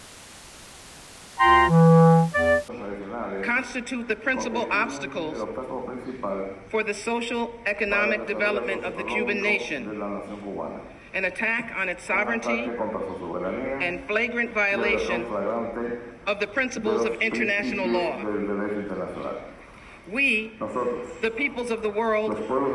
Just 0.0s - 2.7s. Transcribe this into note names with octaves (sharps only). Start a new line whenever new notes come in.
D2 F4 G5 A#5 C6
E3
E2 D5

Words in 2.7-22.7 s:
constitute the principal obstacles for the social economic development of the Cuban nation. An attack on its sovereignty and flagrant violation of the principles of international law. We, the peoples of the world,